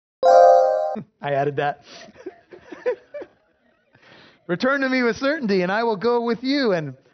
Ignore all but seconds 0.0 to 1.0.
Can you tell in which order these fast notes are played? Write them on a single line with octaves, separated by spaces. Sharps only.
C5 F5 G5 D5 D#5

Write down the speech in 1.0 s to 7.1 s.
I added that. Return to me with certainty, and I will go with you and